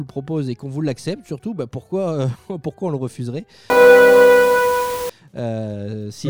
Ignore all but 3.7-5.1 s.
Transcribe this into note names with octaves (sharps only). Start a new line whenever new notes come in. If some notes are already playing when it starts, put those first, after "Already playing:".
Already playing: D#3 G3 C4 B4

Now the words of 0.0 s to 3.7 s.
le propose et qu'on vous l'accepte surtout, bah, pourquoi euh, pourquoi on le refuserait?